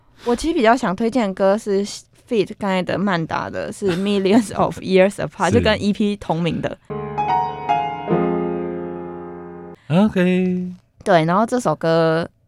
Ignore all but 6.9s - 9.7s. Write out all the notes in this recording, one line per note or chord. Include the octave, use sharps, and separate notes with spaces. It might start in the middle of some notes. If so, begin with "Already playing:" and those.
Already playing: D2 D3 G#3
G#5
F#5 A#5
F5 G#5
F2 F3 G#3